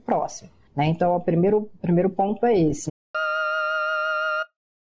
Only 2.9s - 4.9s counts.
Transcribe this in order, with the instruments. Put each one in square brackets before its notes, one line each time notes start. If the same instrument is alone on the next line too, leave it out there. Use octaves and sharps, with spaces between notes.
[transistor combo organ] D#5 F6